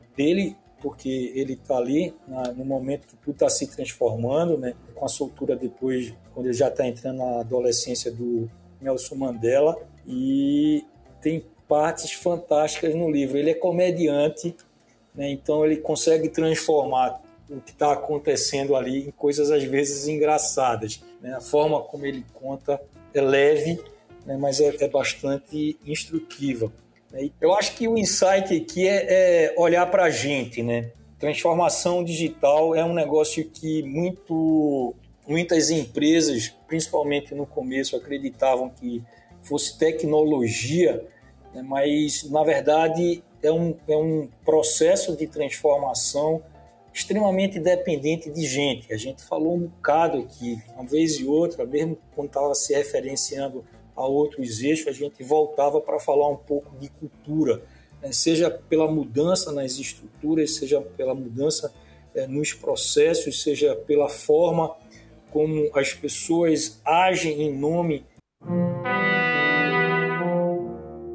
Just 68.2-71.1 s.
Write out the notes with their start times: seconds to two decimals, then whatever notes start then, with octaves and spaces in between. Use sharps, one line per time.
68.42 A#2 C#3 F3
68.86 D#3 E3 F#3 G3 B3
69.32 D3
69.68 G4
70.17 F3
70.55 D#2 F4